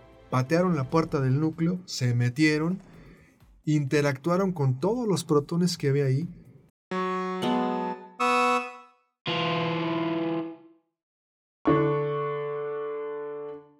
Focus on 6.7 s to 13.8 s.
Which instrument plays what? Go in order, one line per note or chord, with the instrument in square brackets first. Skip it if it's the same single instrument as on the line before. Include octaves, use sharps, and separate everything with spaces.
[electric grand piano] F#3 [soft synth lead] C#6
[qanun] G#3 B3 F#5 [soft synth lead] A5
[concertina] B3 C#6 D#6 E6
[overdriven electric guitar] E3 F4
[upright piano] D3 D4 C#6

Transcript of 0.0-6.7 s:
patearon la puerta del núcleo, se metieron, interactuaron con todos los protones que había ahí